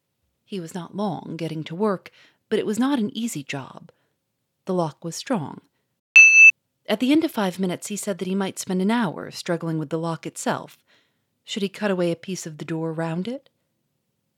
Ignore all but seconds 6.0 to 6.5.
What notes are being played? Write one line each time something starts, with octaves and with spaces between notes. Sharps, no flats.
E7